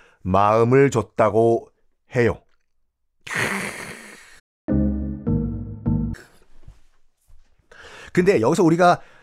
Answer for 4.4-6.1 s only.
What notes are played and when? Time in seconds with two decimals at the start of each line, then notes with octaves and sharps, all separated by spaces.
4.68 C#2 C#3 G#3 C4 D#4
5.27 A#1 G#2 D#3 A#3
5.86 A#1 G#2 D#3 A#3